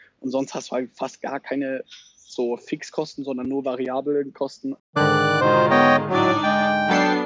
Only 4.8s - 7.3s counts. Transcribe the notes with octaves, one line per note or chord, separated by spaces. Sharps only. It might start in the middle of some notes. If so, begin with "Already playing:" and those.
G#2 D3 D#3 D5 D6 F#6
B2 D#3 G#3 F4 C5
B3 C#5 D#5 G5
A2 F#3 D4 D#4 D5
G#3 G5
F#3 B3 D4 A4 C7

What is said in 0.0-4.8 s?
und sonst hast du halt fast gar keine so Fixkosten, sondern nur variable Kosten.